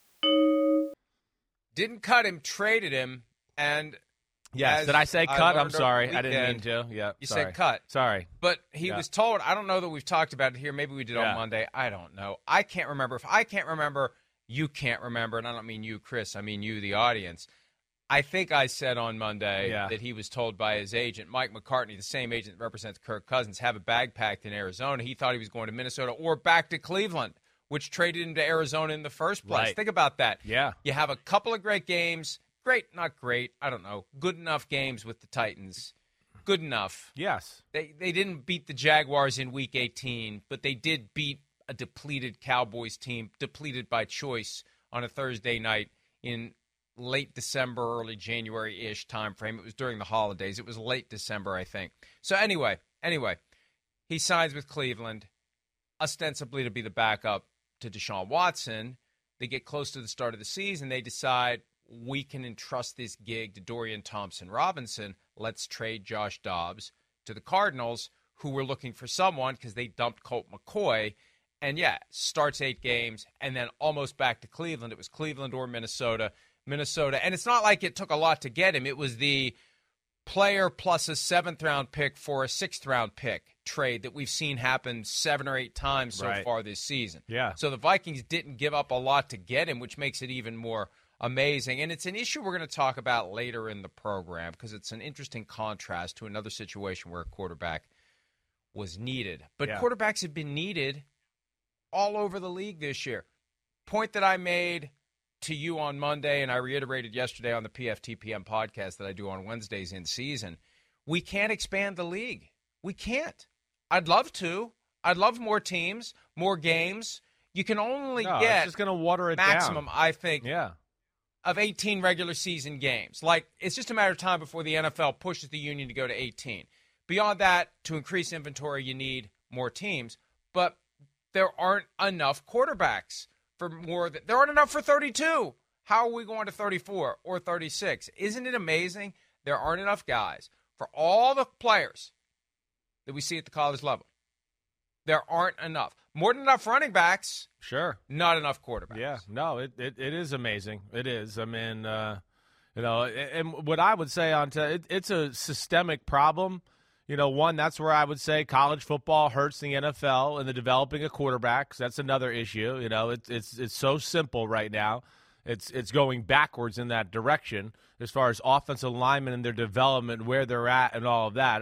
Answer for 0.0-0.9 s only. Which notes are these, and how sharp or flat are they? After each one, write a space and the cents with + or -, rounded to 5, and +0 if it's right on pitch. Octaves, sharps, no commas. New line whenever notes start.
D#4 +0 C#5 +0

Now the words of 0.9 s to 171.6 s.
Didn't cut him, traded him, and Yes. As Did I say cut? I'm sorry. the I didn't mean to. Yeah. You sorry. said cut. Sorry. But he Yeah. was told, I don't know that we've talked about it here. Maybe we did Yeah. on Monday. I don't know. I can't remember. If I can't remember, you can't remember. And I don't mean you, Chris. I mean you, the audience. I think I said on Monday Yeah. that he was told by his agent, Mike McCartney, the same agent that represents Kirk Cousins, have a bag packed in Arizona. He thought he was going to Minnesota or back to Cleveland, which traded him to Arizona in the first place. Right. Think about that. Yeah. You have a couple of great games. Great, not great. I don't know. Good enough games with the Titans. Good enough. Yes. They they didn't beat the Jaguars in week 18, but they did beat a depleted Cowboys team, depleted by choice on a Thursday night in late December, early January-ish time frame. It was during the holidays. It was late December, I think. So anyway, anyway, he signs with Cleveland ostensibly to be the backup to Deshaun Watson. They get close to the start of the season, they decide we can entrust this gig to Dorian Thompson Robinson. Let's trade Josh Dobbs to the Cardinals, who were looking for someone because they dumped Colt McCoy. And yeah, starts eight games and then almost back to Cleveland. It was Cleveland or Minnesota. Minnesota. And it's not like it took a lot to get him. It was the player plus a seventh round pick for a sixth round pick trade that we've seen happen seven or eight times so Right. far this season. Yeah. So the Vikings didn't give up a lot to get him, which makes it even more amazing. And it's an issue we're going to talk about later in the program because it's an interesting contrast to another situation where a quarterback was needed. But Yeah. quarterbacks have been needed all over the league this year. Point that I made to you on Monday, and I reiterated yesterday on the PFTPM podcast that I do on Wednesdays in season. We can't expand the league. We can't. I'd love to. I'd love more teams, more games. You can only No, get it's just going to water it maximum, down. I think, Yeah. Of 18 regular season games. Like, it's just a matter of time before the NFL pushes the union to go to 18. Beyond that, to increase inventory, you need more teams. But there aren't enough quarterbacks for more than there aren't enough for 32. How are we going to 34 or 36? Isn't it amazing? There aren't enough guys for all the players that we see at the college level. There aren't enough. More than enough running backs, Sure. not enough quarterbacks. Yeah, no, it, it, it is amazing. It is. I mean, uh, you know, and what I would say on to it, it's a systemic problem. You know, one that's where I would say college football hurts the NFL and the developing of quarterbacks. That's another issue. You know, it's it's it's so simple right now. It's it's going backwards in that direction as far as offensive linemen and their development, where they're at, and all of that.